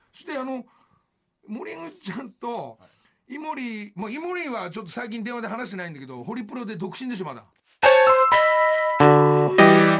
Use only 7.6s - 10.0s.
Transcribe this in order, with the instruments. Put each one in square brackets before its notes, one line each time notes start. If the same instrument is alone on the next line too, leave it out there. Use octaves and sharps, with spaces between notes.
[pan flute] C5 [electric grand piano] C#5 G#5 A5
[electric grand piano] C6 E6
[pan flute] D#5 [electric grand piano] B5 B6
[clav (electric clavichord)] D3 [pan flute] F#4
[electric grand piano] E3 G3 G4 [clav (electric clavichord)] D#5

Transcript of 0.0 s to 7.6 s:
そして、あの、森口ちゃんと、イモリもうイモリはちょっと最近電話で話してないんだけどホリプロで独身でしょまだ。